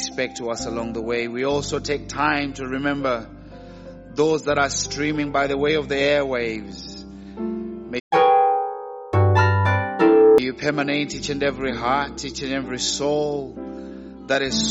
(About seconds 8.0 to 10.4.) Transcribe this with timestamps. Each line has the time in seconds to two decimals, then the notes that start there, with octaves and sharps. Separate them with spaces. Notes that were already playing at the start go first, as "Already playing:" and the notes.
8.12 G#4 A#4 B4 C#5 G5 G#5
9.13 G2 F#4
9.35 A5 B5 F6 A#6
9.65 C4 D5 F#6
9.99 C4 D4 E4 A4 A#4